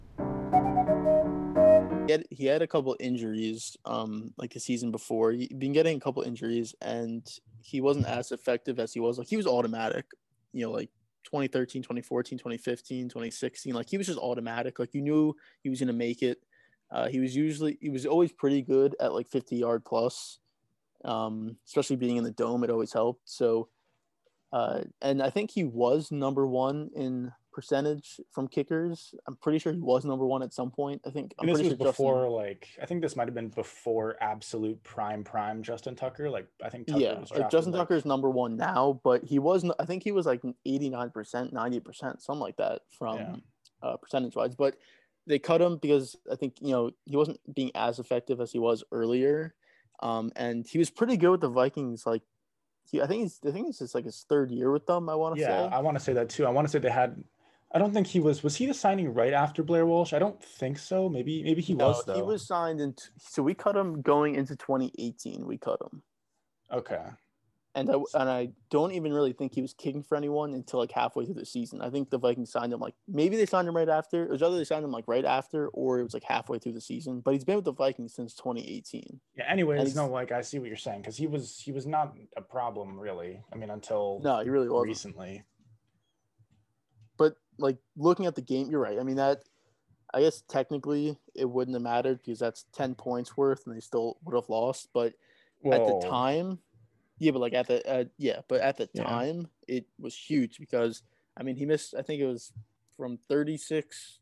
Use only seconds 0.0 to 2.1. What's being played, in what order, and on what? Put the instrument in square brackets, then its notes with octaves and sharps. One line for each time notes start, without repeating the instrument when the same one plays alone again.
[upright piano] D2 C3 G3 D4
[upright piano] D2 C3 G3 D4 [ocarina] F#5
[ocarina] G5
F#5
[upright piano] D2 D3 F#3 [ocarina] D#5
[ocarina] D#5
[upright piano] D2 D3 F#3
[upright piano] F#2 F#3 A#3 D#4 [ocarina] D#5
[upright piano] F#3 A#3 D#4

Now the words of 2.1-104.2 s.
had he had a couple injuries um, like the season before. He'd been getting a couple injuries, and he wasn't as effective as he was. Like he was automatic, you know, like 2013, 2014, 2015, 2016. Like he was just automatic. Like you knew he was going to make it. Uh, he was usually he was always pretty good at like 50 yard plus, um, especially being in the dome. It always helped. So, uh, and I think he was number one in percentage from kickers. I'm pretty sure he was number one at some point. I think I'm And this was sure Justin- before, like, I think this might have been before absolute prime prime Justin Tucker. Like, I think Tucker yeah, was like drafted, Justin like- Tucker is number one now, but he was. I think he was like 89 percent, 90 percent, something like that from Yeah. uh, percentage wise. But they cut him because I think you know he wasn't being as effective as he was earlier, um, and he was pretty good with the Vikings. Like, he, I think he's. I think it's just like his third year with them. I want to Yeah, say. I want to say that too. I want to say they had. I don't think he was. Was he the signing right after Blair Walsh? I don't think so. Maybe, maybe he No, was though. he was signed in. So we cut him going into 2018. We cut him. Okay. and I and I don't even really think he was kicking for anyone until like halfway through the season. I think the Vikings signed him like maybe they signed him right after. It was either they signed him like right after or it was like halfway through the season. But he's been with the Vikings since 2018. Yeah. Anyways, And no, he's- like I see what you're saying because he was he was not a problem really. I mean, until No, he really wasn't. recently. Like looking at the game, you're right. I mean that. I guess technically it wouldn't have mattered because that's 10 points worth and they still would have lost. But at the time, yeah, but like at the uh, yeah, but at the Yeah. time it was huge because I mean he missed I think it was from 36